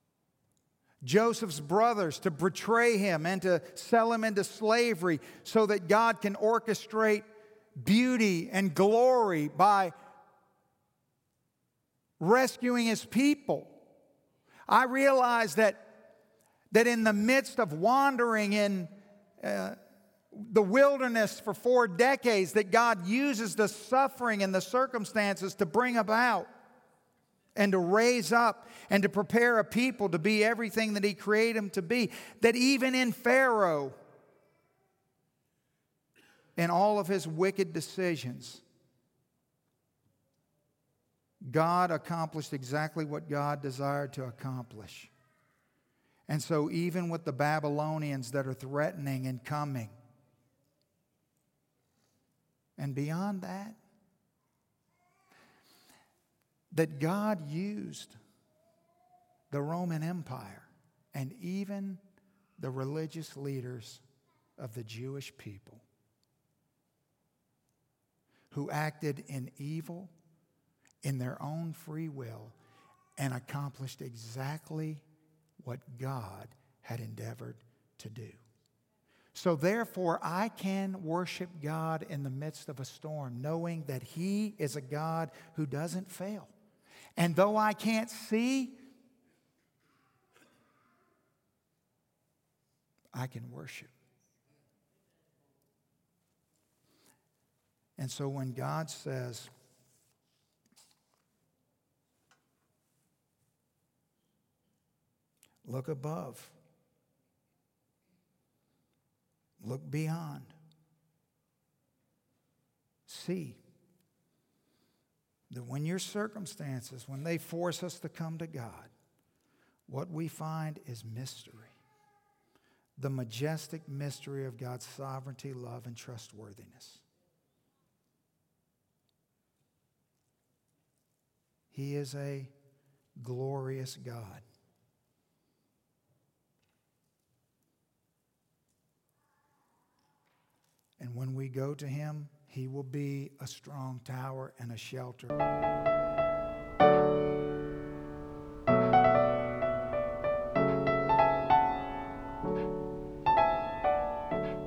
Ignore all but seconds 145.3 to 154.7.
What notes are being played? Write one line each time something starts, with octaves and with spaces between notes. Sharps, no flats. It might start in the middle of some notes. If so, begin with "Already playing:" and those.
Already playing: D3 A3 D5
E5 G#5
E5 G#5
E5
E5
D3 F#3 A3 D5 F#5
B2 F#3 A3 E5
F#5
E5
D5
E5
D5
D5
C#3 F#3 A3 E5
E5
A5
E5 G#5
F#5 A5
D3 F#3 A3
A5
E5 G#5
D5 F#5
D3 F#3 A3 E5